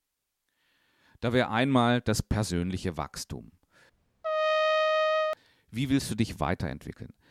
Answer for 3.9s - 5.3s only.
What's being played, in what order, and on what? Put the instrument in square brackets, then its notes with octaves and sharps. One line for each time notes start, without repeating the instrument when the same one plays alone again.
[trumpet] D#5